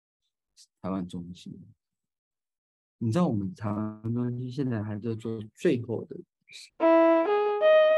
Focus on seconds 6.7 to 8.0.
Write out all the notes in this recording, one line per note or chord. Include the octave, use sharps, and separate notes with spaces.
E4
G#4
D#5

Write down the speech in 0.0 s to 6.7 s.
台湾中心，你知道我们台湾中心现在还在做最后的